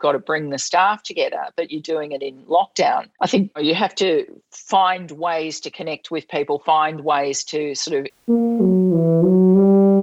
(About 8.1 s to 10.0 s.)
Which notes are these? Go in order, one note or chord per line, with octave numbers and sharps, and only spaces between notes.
A#3
F#3
E3
F#3
G3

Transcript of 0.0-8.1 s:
got to bring the staff together but you're doing it in lockdown I think you have to find ways to connect with people find ways to sort of